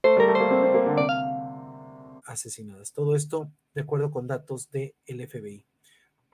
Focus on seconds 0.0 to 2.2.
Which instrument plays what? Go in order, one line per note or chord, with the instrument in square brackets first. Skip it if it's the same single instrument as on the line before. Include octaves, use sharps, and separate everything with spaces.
[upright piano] A3 [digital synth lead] C5
[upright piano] G3 [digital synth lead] A#4
[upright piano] A3
[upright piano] A#3 [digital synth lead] C5
[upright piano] C4
C4
A#3
D3
[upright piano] C3 [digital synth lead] D5
[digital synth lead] F5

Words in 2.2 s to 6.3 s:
asesinadas. Todo esto de acuerdo con datos del FBI.